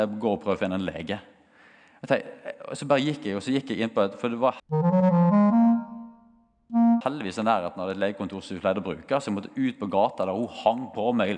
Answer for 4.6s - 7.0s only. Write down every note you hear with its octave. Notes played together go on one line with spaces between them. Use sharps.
D#3
F3
F#3
F#3
F3
G#3
A#3
A#3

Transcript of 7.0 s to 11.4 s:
heldigvis en nærheten av et legekontor som vi pleide å bruke. Så jeg måtte ut på gata der hun hang på meg.